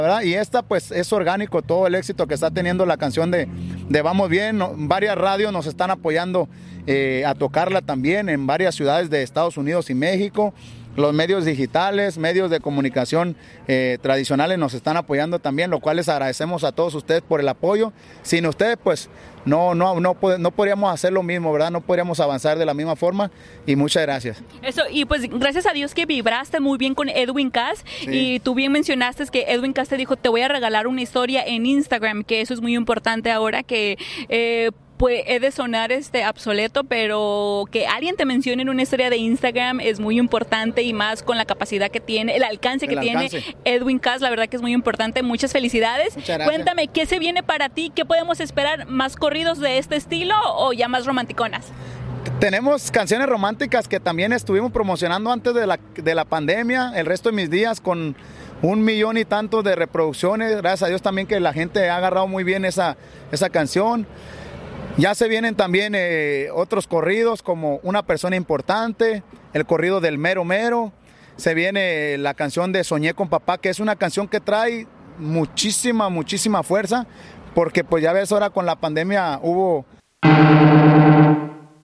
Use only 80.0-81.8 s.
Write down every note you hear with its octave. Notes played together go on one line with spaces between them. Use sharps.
D3 D#3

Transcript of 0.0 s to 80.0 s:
¿verdad? Y esta pues es orgánico todo el éxito que está teniendo la canción de, de Vamos Bien. No- varias radios nos están apoyando eh, a tocarla también en varias ciudades de Estados Unidos y México. Los medios digitales, medios de comunicación eh, tradicionales nos están apoyando también, lo cual les agradecemos a todos ustedes por el apoyo. Sin ustedes, pues no, no, no, no podríamos hacer lo mismo, ¿verdad? No podríamos avanzar de la misma forma y muchas gracias. Eso, y pues gracias a Dios que vibraste muy bien con Edwin Cass y tú bien mencionaste que Edwin Cass te dijo, te voy a regalar una historia en Instagram, que eso es muy importante ahora que... Eh, puede de sonar este obsoleto, pero que alguien te mencione en una historia de Instagram es muy importante y más con la capacidad que tiene, el alcance que tiene Edwin Cass, la verdad que es muy importante. Muchas felicidades. Cuéntame, ¿qué se viene para ti? ¿Qué podemos esperar? ¿Más corridos de este estilo o ya más romanticonas? Tenemos canciones románticas que también estuvimos promocionando antes de la, de la pandemia, el resto de mis días con un millón y tanto de reproducciones. Gracias a Dios también que la gente ha agarrado muy bien esa, esa canción. Ya se vienen también eh, otros corridos como Una persona importante, el corrido del mero mero. Se viene la canción de Soñé con papá, que es una canción que trae muchísima, muchísima fuerza, porque pues ya ves ahora con la pandemia hubo